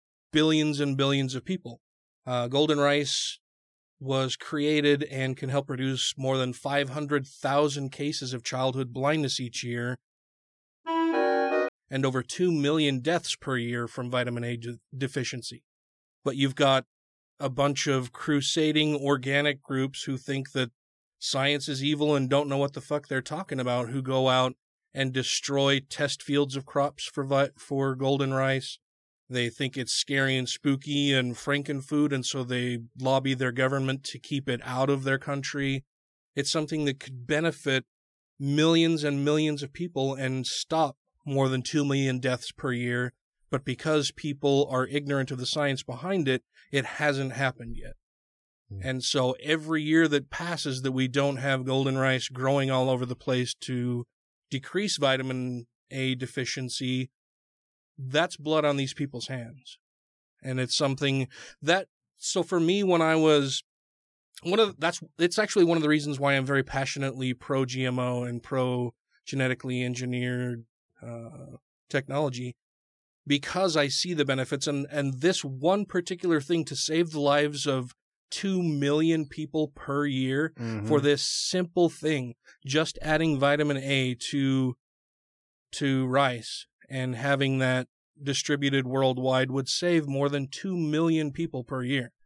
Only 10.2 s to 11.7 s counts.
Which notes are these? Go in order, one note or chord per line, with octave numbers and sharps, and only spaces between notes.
E4
C#4 F#4 A#4 D5 G5 G#5
D4 F#4 A#4 B4 D#5